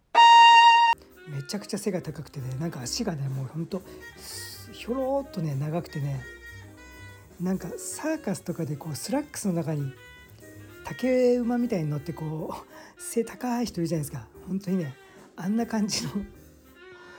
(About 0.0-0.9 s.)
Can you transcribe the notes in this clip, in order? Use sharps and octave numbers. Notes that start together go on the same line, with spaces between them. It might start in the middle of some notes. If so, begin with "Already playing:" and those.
A#5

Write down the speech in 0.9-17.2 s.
めちゃくちゃ背が高くてねなんか足がねもうほんとひょろっとね長くてねなんかサーカスとかでこうスラックスの中に竹馬みたいに乗ってこう背高い人いるじゃないですか。本当にねあんな感じの